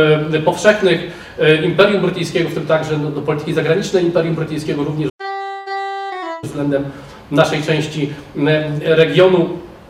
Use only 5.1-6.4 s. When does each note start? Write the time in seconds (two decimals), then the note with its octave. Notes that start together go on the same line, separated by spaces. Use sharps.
5.20 G4
5.67 G4
6.12 F#4
6.23 E4